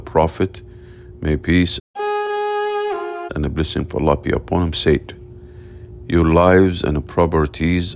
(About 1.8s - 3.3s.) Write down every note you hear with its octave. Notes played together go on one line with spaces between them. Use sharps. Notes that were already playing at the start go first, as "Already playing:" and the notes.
G#4
G#4
F4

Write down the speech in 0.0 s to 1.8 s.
Prophet, may peace